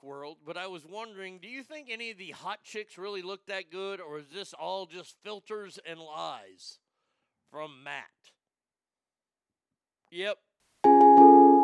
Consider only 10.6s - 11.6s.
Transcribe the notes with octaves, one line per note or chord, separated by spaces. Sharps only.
C#4 F4 G#4 G#5
G#4 G#5
C#4 F4 G#4 A4 G#5